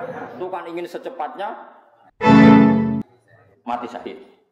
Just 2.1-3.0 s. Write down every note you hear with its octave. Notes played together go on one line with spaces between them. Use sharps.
F#2 C#3 E3 A3 A4 B4